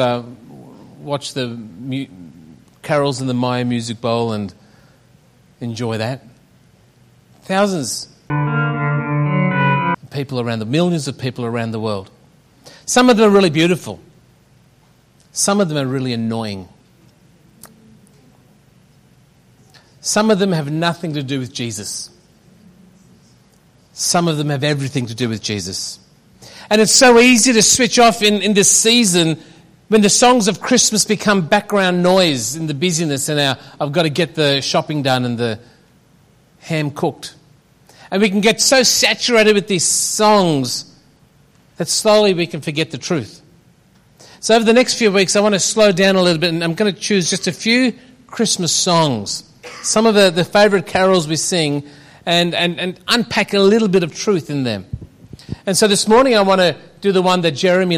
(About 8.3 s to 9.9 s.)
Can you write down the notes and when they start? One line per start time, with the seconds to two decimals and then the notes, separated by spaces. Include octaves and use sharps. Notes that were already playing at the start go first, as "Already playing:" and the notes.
Already playing: D3 B4
8.47 A#3
8.74 D3
9.00 D3
9.26 F#3
9.51 C#3 B4
9.77 F3